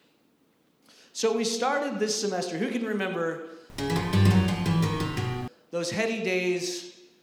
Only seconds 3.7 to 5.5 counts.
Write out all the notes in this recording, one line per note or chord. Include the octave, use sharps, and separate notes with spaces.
C#3
E3
F2 F3
G2 G3
F3
F#2 F#3
F2 F3
E2 E3
D#2 D#3
C3
B2